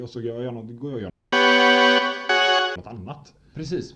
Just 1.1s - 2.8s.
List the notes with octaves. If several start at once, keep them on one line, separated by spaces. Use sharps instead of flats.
B3 G4 C#5 F#5
F#4 G#4 C#5 F#5